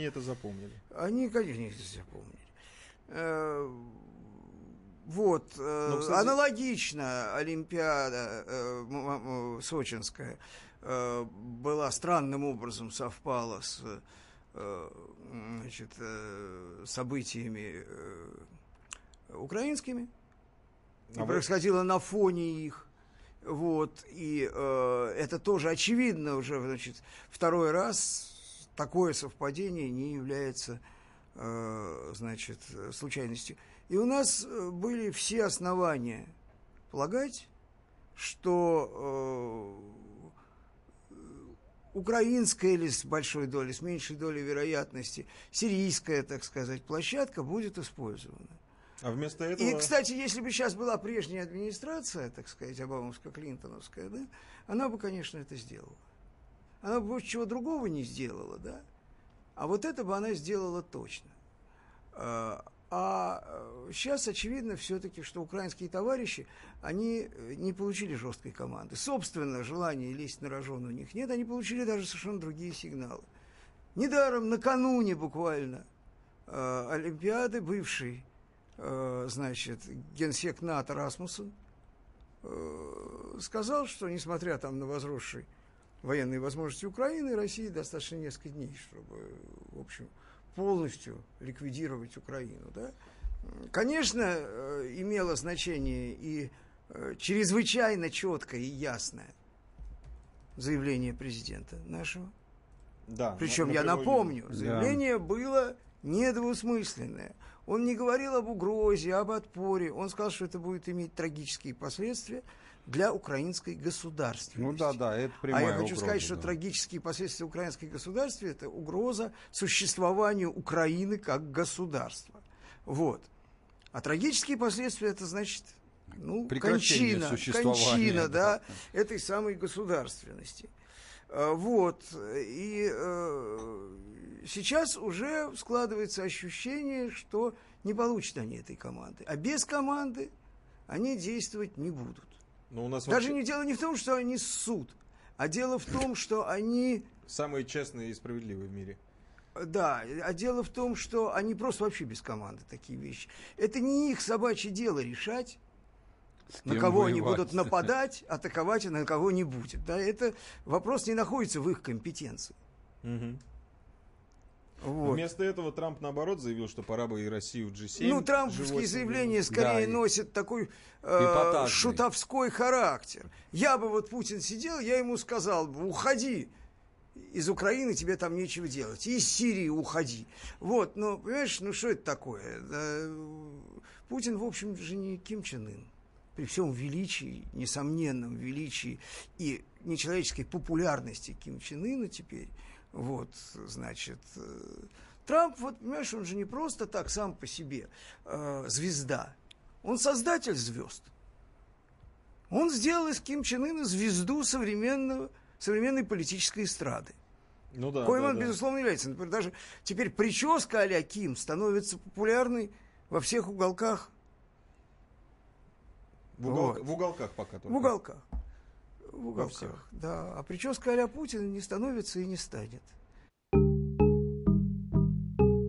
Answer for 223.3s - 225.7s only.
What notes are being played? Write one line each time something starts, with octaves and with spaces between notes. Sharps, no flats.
D2 D3 G#3 G4
D2 D3 G#3 G#4
G#1 G#2 D#3 G3
G#1 G#2 D#3 G3
D2 C3 G3 G#4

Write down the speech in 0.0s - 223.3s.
это запомнили. Они, конечно, это запомнили. Вот, Но, кстати- аналогично Олимпиада э, сочинская э, была странным образом совпала с значит, э, событиями э, украинскими. А вы- происходило на фоне их. Вот, и э, это тоже очевидно уже, значит, второй раз такое совпадение не является, э, значит, э, случайностью. И у нас э, были все основания полагать, что э, украинская или с большой долей, с меньшей долей вероятности, сирийская, так сказать, площадка будет использована. А вместо этого... И, кстати, если бы сейчас была прежняя администрация, так сказать, Обамовско-Клинтоновская, да, она бы, конечно, это сделала. Она бы чего другого не сделала, да, а вот это бы она сделала точно. А а, сейчас очевидно все-таки, что украинские товарищи, они э, не получили жесткой команды. Собственно, желания лезть на рожон у них нет, они получили даже совершенно другие сигналы. Недаром накануне буквально э, Олимпиады бывший э, значит, генсек НАТО Расмуссен э, сказал, что несмотря там на возросшие военные возможности Украины, России достаточно несколько дней, чтобы, в общем, полностью ликвидировать Украину. Да? Конечно, э, имело значение и э, чрезвычайно четкое и ясное заявление президента нашего. Да, Причем я напомню, заявление было недвусмысленное. Он не говорил об угрозе, об отпоре. Он сказал, что это будет иметь трагические последствия для украинской государственности. Ну да, да, это А прямая я хочу угроза, сказать, что да. трагические последствия украинской государства это угроза существованию Украины как государства. Вот. А трагические последствия это значит ну, кончина, кончина, да. да, этой самой государственности. А, Вот. И э, сейчас уже складывается ощущение, что не получат они этой команды. А без команды они действовать не будут. Но у нас Даже вообще не дело не в том, что они ссут, а дело в том, что они, самые честные и справедливые в мире. да, а дело в том, что они просто вообще без команды такие вещи. Это не их собачье дело решать, на кого они воевать. будут нападать, атаковать, а на кого не будет. Да, это вопрос не находится в их компетенции. Мгм. Вот. Вместо этого Трамп, наоборот, заявил, что пора бы и Россию в G7. Ну, трамповские заявления скорее Да, носят такой э, шутовской характер. Я бы вот Путин сидел, я ему сказал бы, уходи из Украины, тебе там нечего делать. Из Сирии уходи. Вот, ну, понимаешь, ну что это такое? Путин, в общем же, не Ким Чен Ын. при всем величии, несомненном величии и нечеловеческой популярности Ким Чен Ына теперь, вот, значит, э, Трамп, вот, понимаешь, он же не просто так сам по себе э, звезда, он создатель звезд. Он сделал из Ким Чен Ына звезду современного, современной политической эстрады. Ну да. Коим да, он, да. безусловно, является. Например, даже теперь прическа а Ким становится популярной во всех уголках. В, угол- Вот. в уголках пока только. В уголках. В уголках, да. А прическа а Путина не становится и не станет.